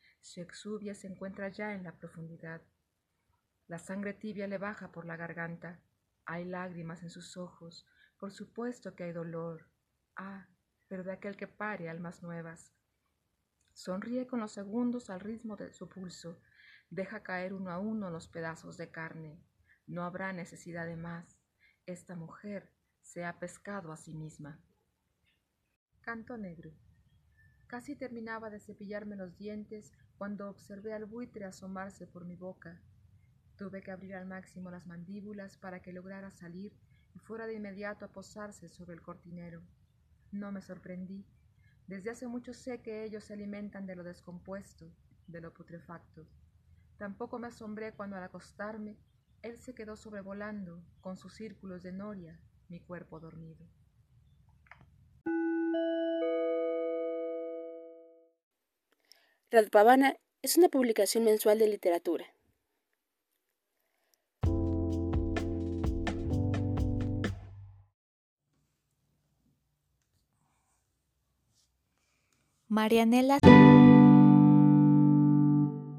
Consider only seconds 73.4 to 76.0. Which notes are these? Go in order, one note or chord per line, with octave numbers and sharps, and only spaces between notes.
D3 G3 B3 B4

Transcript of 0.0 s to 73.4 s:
su exuvia se encuentra ya en la profundidad. La sangre tibia le baja por la garganta. Hay lágrimas en sus ojos. Por supuesto que hay dolor. Ah, pero de aquel que pare almas nuevas. Sonríe con los segundos al ritmo de su pulso. Deja caer uno a uno los pedazos de carne. No habrá necesidad de más. Esta mujer se ha pescado a sí misma. Canto negro. Casi terminaba de cepillarme los dientes cuando observé al buitre asomarse por mi boca. Tuve que abrir al máximo las mandíbulas para que lograra salir y fuera de inmediato a posarse sobre el cortinero. No me sorprendí. Desde hace mucho sé que ellos se alimentan de lo descompuesto, de lo putrefacto. Tampoco me asombré cuando al acostarme él se quedó sobrevolando con sus círculos de noria mi cuerpo dormido. Pavana es una publicación mensual de literatura. Marianela